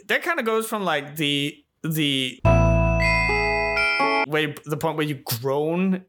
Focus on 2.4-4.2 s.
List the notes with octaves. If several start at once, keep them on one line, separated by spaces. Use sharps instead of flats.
A1 B3 E4 E7
B6 C7 D#7
G#4
F6 D7
C#4 A4